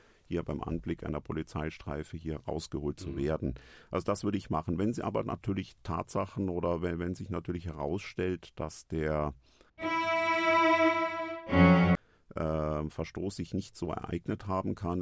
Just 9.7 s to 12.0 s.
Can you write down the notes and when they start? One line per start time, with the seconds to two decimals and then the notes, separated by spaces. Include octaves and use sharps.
9.85 E4
11.50 F2 F#3 C#4